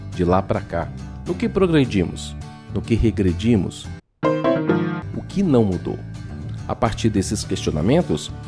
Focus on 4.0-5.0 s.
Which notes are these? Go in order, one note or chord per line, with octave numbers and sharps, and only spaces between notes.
D#3 C5
C4 E4 C5 C#5
D#3
G#2 D#3 F3